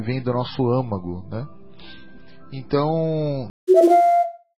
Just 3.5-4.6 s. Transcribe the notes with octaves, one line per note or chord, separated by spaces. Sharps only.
F#4
E5
F4
F5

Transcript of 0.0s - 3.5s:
vem do nosso âmago, né? Então